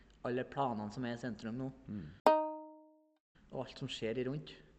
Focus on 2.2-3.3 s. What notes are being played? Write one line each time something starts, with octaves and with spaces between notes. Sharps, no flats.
D#4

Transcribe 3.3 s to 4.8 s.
og alt som skjer i rundt.